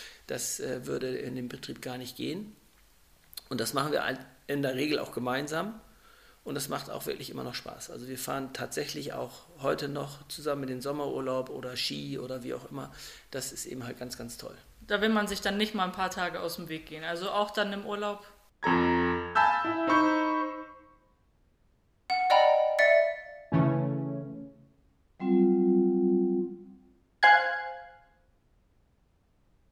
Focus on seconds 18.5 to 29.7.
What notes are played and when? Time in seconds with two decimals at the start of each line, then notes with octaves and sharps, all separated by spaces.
18.63 F2 A4 A#5 G#6
19.35 F5 G#5 A5 B5 E6 G6
19.64 E4 E5
19.87 D#4 C5 B5 C#6 G6
22.10 F#5
22.30 D5 D#5 F#5 G5 A#5 B5
22.79 D5 E5 F5 A6 C#7
23.52 C#3 E3 A3 C#4
25.20 F#3 G3 C4 F4
27.23 C5 F5 G#5 F#6 G#6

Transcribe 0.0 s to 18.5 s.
Das äh, würde in dem Betrieb gar nicht gehen. Und das machen wir in der Regel auch gemeinsam. Und es macht auch wirklich immer noch Spaß. Also wir fahren tatsächlich auch heute noch zusammen in den Sommerurlaub oder Ski oder wie auch immer. Das ist eben halt ganz, ganz toll. Da will man sich dann nicht mal ein paar Tage aus dem Weg gehen. Also auch dann im Urlaub